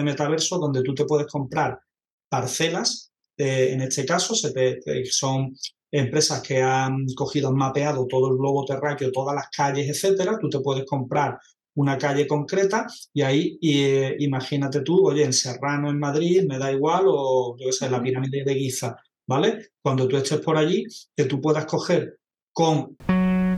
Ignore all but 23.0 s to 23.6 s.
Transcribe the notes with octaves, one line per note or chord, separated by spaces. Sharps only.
F#3